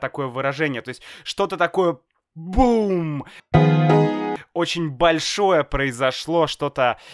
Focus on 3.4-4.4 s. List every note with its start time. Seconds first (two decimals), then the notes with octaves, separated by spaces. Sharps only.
3.54 D#3 F3 B3 F4 G#4
3.89 G#3 B3 D#4 G#4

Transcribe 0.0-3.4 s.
такое выражение. То есть что-то такое бум,